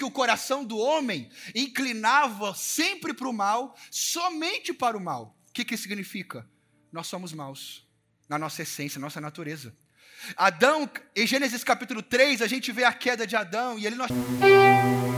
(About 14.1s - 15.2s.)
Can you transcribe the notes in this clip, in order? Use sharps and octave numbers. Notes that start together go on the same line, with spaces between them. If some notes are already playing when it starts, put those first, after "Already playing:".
Already playing: B2
B2 G4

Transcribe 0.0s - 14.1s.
o coração do homem inclinava sempre para o mal, somente para o mal. O que, que significa? Nós somos maus, na nossa essência, nossa natureza. Adão, em Gênesis capítulo 3, a gente vê a queda de Adão, e ali nós